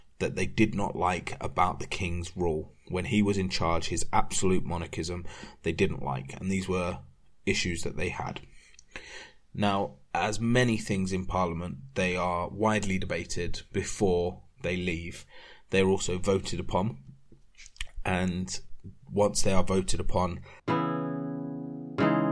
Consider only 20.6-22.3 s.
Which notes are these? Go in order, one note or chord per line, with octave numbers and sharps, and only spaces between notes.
C#3 E3 B3 E4
C#3 E3 G#3 D#4